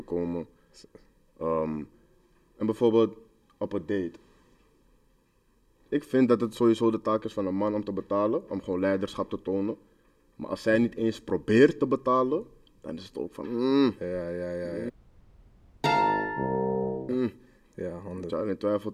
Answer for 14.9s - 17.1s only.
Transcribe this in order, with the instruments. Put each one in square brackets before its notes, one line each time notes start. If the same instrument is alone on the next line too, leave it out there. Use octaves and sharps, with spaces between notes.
[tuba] G#1 [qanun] F5 A5 A#5
[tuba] C2